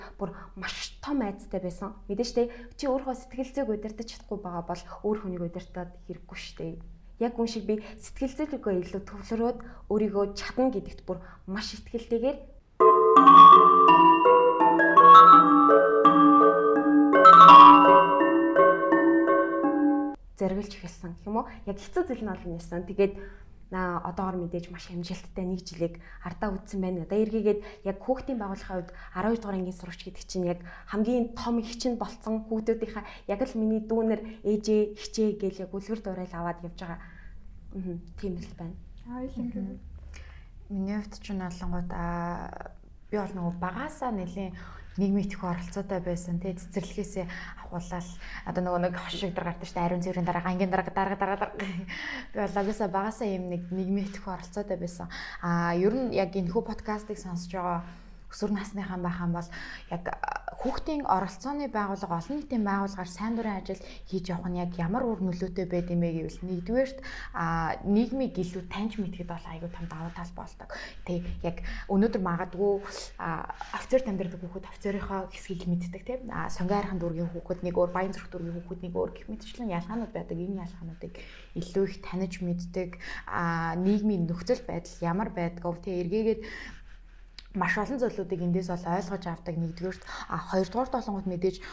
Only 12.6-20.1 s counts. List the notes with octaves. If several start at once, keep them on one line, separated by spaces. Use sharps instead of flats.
F#4 A4
C#4 D6
C#6
D6
F#4 A4 D6
E4 B5
G4 B4
E4 A5
D5
G4 B4 C#6
E6
D4 D6
A4 C#5
D4 D6
A4 C#5
D4
G4 C#5
E6
D6
C#6
D4 B5
G4 C#5
E4
G4 C#5
E4
G4 C#5
D4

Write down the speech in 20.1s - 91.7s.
зориглож эхэлсэн юм уу? Яг хэцүү зүйл нь олон юмсан. Тэгээд наа одоогор мэдээж маш амжилттай нэг жилиг ардаа үтсэн байна. Одоо эргээгээд яг хүүхдийн байгууллагын хувьд 12 дугаар ангийн сурагч гэдэг чинь яг хамгийн том их чинь болцсон хүүхдүүдийнхаа яг л миний дүүнер ээжээ хичээ гэл яг үлгэр дуурайл аваад явж байгаа. Аа тийм л байна. Ойлгомжтой. Миний хувьд ч нь олонгууд аа би бол нөгөө багасаа нэлийн нийгмийн төхөө оролцоотой байсан. Тий цэцэрлэгээсээ авахуулаад одоо нөгөө нэг хошиг дар гардаг шүү дээ ариун цэврийн дарга ангийн дарга дарга дарга дарга. Би бол лагасаа багасаа юм нэг нийгмийн төхөө оролцоотой байсан. А ер нь яг энэ хүү подкастыг сонсож байгаа өсвөр насныхан байхan бол яг хүүхдийн оролцооны байгууллага олон нийтийн байгууллагаар сайн дурын ажил хийж явах нь яг ямар үр нөлөөтэй байд юм бэ гэвэл нэгдүгээрт а нийгмийг илүү таньж мэдхэд бол аюу тум давуу тал болдог. Тэ яг өнөөдөр магадгүй офицер тамдирдаг хүүхэд офицерийнхоо хэсгийг мэддэг тийм а сонгойрхан дүүргийн хүүхэд нэг өөр баян зүрх дүүргийн хүүхэд нэг өөр гэх мэтчлэн ялгаанууд байдаг. Энэ ялгаануудыг илүү их таних мэддэг а нийгмийн нөхцөл байдал ямар байдгаа тэ эргээгээд маш олон зүйлүүдийг эндээс бол ойлгож авдаг нэгдүгээрт а хоёрдугаар толонгод мэдээж